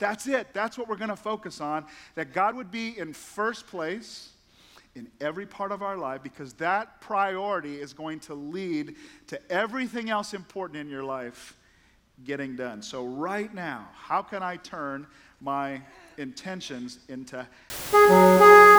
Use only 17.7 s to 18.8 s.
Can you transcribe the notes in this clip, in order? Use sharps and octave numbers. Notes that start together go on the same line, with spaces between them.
G#4
F#3
G#4